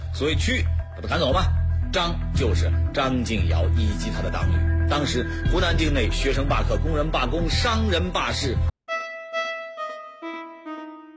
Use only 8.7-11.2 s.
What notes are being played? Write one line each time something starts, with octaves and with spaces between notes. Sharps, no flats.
E5
E5
D#5
E4
D#4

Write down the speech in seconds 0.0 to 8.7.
所谓“驱”，把他赶走吧。张就是张敬尧以及他的党羽。当时，湖南境内学生罢课、工人罢工、商人罢市，